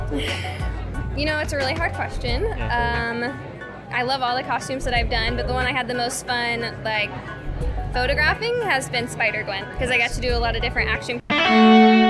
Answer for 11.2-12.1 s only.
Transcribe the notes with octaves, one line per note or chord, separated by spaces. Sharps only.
D4
E4
A3 F#4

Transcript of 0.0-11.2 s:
You know, it's a really hard question. Um, I love all the costumes that I've done, but the one I had the most fun, like, photographing has been Spider Gwen because I got to do a lot of different action